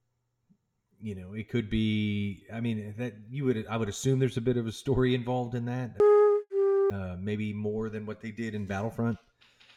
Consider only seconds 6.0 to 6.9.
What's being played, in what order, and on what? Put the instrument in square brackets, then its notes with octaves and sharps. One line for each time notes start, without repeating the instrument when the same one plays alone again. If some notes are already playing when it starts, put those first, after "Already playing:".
Already playing: [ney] G#4
G4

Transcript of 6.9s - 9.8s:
Uh, maybe more than what they did in Battlefront.